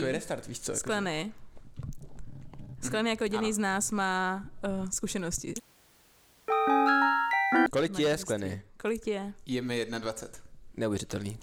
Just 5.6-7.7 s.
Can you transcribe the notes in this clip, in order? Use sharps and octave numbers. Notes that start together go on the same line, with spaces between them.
A4 G5 D#6
C#4 G#5
E6 F6 G#6
A#5
G5 B6
B3 C4 E4 G6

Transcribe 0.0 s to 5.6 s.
Je restart, víš co? Jako, Skleny. Skleny jako jediný Ano. z nás má uh, zkušenosti.